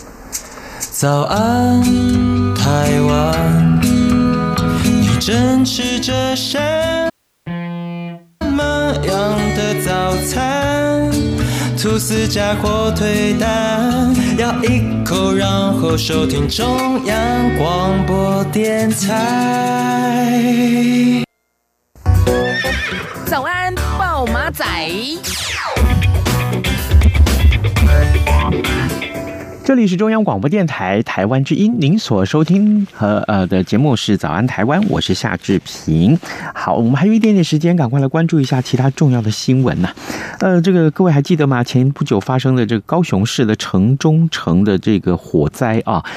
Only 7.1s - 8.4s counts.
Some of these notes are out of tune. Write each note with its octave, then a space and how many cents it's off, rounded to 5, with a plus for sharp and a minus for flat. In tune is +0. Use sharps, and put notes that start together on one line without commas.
F3 -25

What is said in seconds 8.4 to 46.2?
样的早餐？吐司加火腿蛋，咬一口，然后收听中央广播电台。早安，报马仔。这里是中央广播电台台湾之音，您所收听和呃的节目是《早安台湾》，我是夏志平。好，我们还有一点点时间，赶快来关注一下其他重要的新闻呢。呃，这个各位还记得吗？前不久发生的这个高雄市的城中城的这个火灾啊，